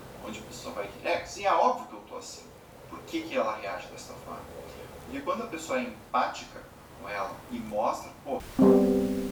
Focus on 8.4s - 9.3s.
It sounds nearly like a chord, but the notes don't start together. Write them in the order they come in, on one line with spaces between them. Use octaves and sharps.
C4 G3 B3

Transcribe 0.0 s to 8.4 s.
onde a pessoa vai dizer, é, sim, é óbvio que eu estou assim. Por que, que ela reage dessa forma? Porque quando a pessoa é empática com ela e mostra, pô,